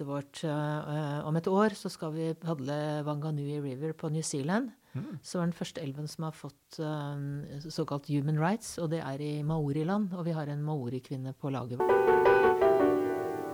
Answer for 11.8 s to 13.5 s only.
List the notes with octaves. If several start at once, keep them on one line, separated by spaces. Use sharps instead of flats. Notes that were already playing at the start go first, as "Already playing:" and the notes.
Already playing: F#4 A4
G4 B4
F#4 A4
G4 B4
F#4 A4
E4 G4
D4 F#4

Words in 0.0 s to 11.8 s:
vårt. eh, om et år så skal vi padle Wanganui River på New Zealand. Som er den første elven som har fått eh, såkalt human rights, og det er i maoriland. Og vi har en maorikvinne på laget